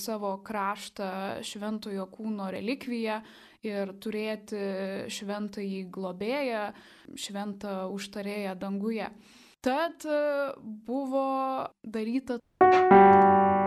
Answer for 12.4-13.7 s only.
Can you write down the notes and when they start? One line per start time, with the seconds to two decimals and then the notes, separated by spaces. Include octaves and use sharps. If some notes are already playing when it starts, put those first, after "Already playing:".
12.61 F#4
12.91 G3